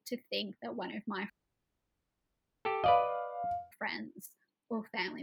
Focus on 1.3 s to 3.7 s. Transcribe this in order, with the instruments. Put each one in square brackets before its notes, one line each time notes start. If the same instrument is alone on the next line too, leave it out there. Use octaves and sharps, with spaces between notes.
[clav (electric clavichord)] G4 A4
[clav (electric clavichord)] B4 D5 D#5 [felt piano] F5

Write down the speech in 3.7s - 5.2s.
friends or family